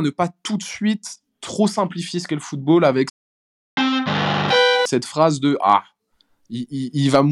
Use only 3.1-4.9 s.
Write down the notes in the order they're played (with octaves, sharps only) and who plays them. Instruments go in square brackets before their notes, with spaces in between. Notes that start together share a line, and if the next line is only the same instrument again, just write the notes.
[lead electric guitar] C4
D2 G2
[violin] B4 [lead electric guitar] G5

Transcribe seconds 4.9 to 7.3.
cette phrase de Ah, il, il, va,